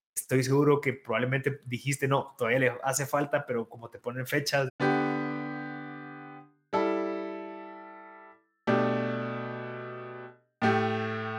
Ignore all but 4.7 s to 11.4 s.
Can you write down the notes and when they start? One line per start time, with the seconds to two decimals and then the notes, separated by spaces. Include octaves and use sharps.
4.80 D3 B3 G4
6.73 G3 E4 A4
8.67 B2 A3 D4 G4
10.62 A2 A3 G4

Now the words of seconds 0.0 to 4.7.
estoy seguro que probablemente dijiste, no, todavía le hace falta, pero como te ponen fechas,